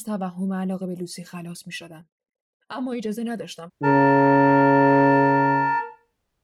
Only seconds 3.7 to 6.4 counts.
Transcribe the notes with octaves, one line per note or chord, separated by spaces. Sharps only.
C#3 A#4 A5